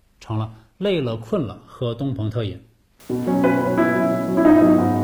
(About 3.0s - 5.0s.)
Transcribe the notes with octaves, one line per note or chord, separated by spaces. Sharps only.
B2
F#3 C#4
B2 B4
F#3 C#4
B2 E4
F#3 C#4
B2
F#3 C#4
E4
G#2 D#4
F#3 B3 E4
G#2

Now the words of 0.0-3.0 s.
成了“累了困了喝东鹏特饮”。